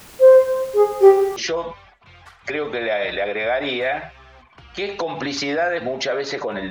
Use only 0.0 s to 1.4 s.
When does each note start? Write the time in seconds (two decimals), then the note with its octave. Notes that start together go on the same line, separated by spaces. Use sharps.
0.20 C5
0.74 G#4
1.01 G4